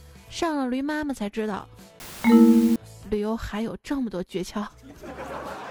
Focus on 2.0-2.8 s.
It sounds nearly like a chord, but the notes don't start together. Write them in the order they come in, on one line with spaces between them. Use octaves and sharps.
A#3 A3 A#4 E4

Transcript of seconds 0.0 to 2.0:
上了驴妈妈才知道